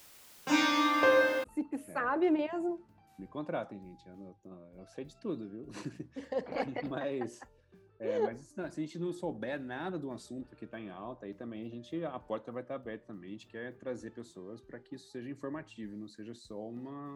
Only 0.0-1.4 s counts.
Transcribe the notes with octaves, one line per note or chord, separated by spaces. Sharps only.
C4 D4 D#4
C5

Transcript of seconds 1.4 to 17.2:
Se que sabe mesmo. Me contratem, gente. Eu, não- eu sei de tudo, viu? mas é, mas não, se a gente não souber nada do assunto que está em alta, aí também a gente a porta vai estar aberta também. A gente quer trazer pessoas para que isso seja informativo, e não seja só uma,